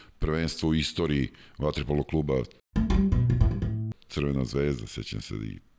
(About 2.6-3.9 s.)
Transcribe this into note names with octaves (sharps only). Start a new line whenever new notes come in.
A3
F#3
G3
B2
B2
A2
G2
A2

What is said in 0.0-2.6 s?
prvenstvo u istoriji vaterpolo kluba